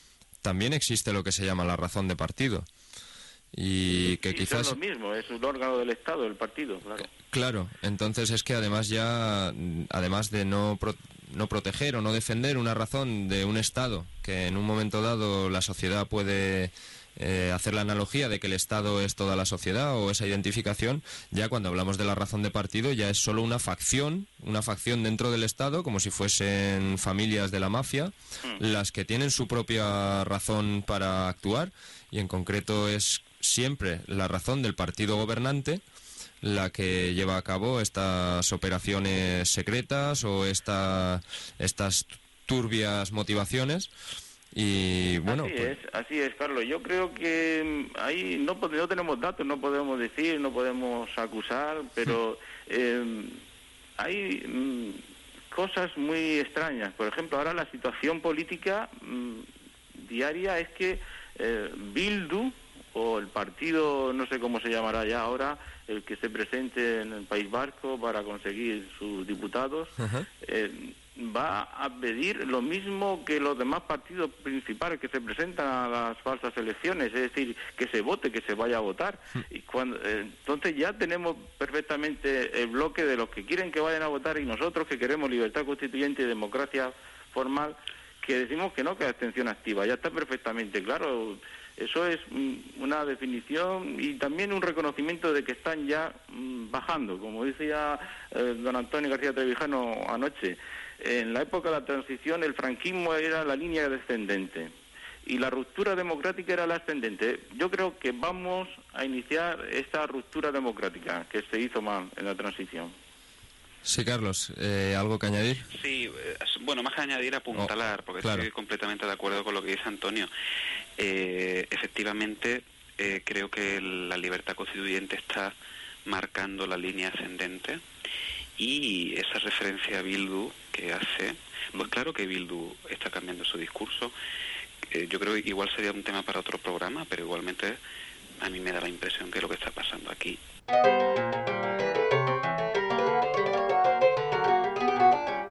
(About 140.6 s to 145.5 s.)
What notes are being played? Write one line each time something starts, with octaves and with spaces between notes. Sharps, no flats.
B3 D#5
G3 C5
A#3
A#2
A#2
G3
A#3
E3 B4
A3 B4
C3 C#5
C4
E3
A3
G3 A#4
A#3
B4
D3
D3 C5
G3 C#5
D5
A#3 C#5
F#3 C#5
A#3 C5
D3 C5
D3 B4
F#3 A#4
G4
A#3 F#4
G3
B3 G#4
G4
A#2 F#4
A#2 D4
G3 C#4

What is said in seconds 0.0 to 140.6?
también existe lo que se llama la razón de partido. Y que quizás es lo mismo es un órgano del Estado el partido claro. Claro entonces es que además ya además de no no proteger o no defender una razón de un Estado que en un momento dado la sociedad puede eh, hacer la analogía de que el Estado es toda la sociedad o esa identificación, ya cuando hablamos de la razón de partido ya es solo una facción, una facción dentro del Estado, como si fuesen familias de la mafia, hmm. las que tienen su propia razón para actuar y en concreto es siempre la razón del partido gobernante la que lleva a cabo estas operaciones secretas o esta, estas turbias motivaciones. Y bueno, así pues es, así es, Carlos. Yo creo que mm, ahí no, no tenemos datos, no podemos decir, no podemos acusar, pero em, hay mm, cosas muy extrañas. Por ejemplo, ahora la situación política mm, diaria es que eh, Bildu, o el partido, no sé cómo se llamará ya ahora, el que se presente en el País Vasco para conseguir sus diputados, eh, va a pedir lo mismo que los demás partidos principales que se presentan a las falsas elecciones, es decir, que se vote, que se vaya a votar. y cuando, eh, entonces ya tenemos perfectamente el bloque de los que quieren que vayan a votar y nosotros que queremos libertad constituyente y democracia formal, que decimos que no, que abstención activa. Ya está perfectamente claro. Eso es mm, una definición y también un reconocimiento de que están ya mm, bajando. Como decía eh, don Antonio García Trevijano anoche, en la época de la transición el franquismo era la línea descendente y la ruptura democrática era la ascendente. Yo creo que vamos a iniciar esta ruptura democrática que se hizo mal en la transición. Sí, Carlos, eh, ¿algo que añadir? Sí, eh, bueno, más que añadir, apuntalar, oh, porque estoy completamente de acuerdo con lo que dice Antonio. Eh, efectivamente, creo que la libertad constituyente está marcando la línea ascendente y esa referencia a Bildu que hace, pues claro que Bildu está cambiando su discurso. yo creo que igual sería un tema para otro programa, pero igualmente a mí me da la impresión que lo que está pasando aquí